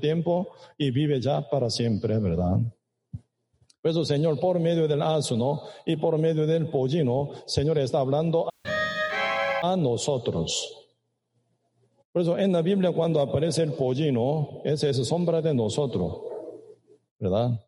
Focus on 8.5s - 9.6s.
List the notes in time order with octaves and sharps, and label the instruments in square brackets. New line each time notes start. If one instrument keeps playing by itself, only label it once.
[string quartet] D#5 G#6 A6
C#5 E5 G5 G#5 C6 C#6